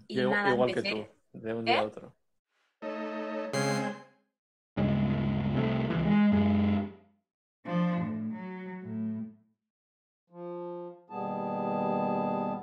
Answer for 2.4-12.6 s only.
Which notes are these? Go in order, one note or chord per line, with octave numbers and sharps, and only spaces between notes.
A3 D#4 C#5
C#3 G#3 C4 C7
G1 D2 C#3 G#3
C2 C3 E3 A3
C#2 E3
G#3
F#2 G#3
F3 D4
A2
F#3
A2
F3
D#2 B2 G3 B3 G#4 A5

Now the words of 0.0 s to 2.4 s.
Yo igual que tú, de un día a ¿Eh? otro.